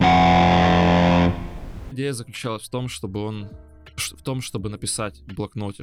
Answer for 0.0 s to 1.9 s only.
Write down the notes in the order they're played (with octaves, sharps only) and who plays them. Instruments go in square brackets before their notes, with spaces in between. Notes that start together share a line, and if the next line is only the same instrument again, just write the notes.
[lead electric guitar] F2 F#5